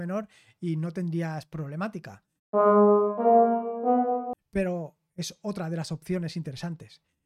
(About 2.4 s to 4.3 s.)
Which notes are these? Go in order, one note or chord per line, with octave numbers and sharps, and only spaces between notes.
G#3
A#3
B3